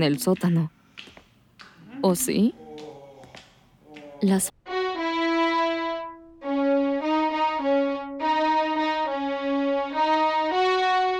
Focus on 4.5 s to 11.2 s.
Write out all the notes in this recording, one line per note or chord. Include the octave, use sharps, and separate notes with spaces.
F#4
E4
C#4
D#4
D#4
C#4
D#4
D#4
C#4
D#4
F#4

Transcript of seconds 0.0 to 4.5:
el sótano. ¿O sí? Las